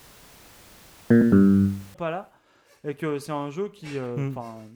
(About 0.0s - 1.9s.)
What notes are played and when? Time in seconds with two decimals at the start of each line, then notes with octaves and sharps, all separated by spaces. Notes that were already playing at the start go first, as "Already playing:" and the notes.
1.10 A#2
1.21 A#2
1.32 G2